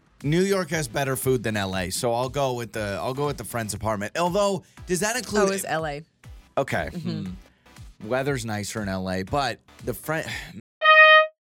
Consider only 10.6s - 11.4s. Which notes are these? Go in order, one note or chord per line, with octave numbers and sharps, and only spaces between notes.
D#5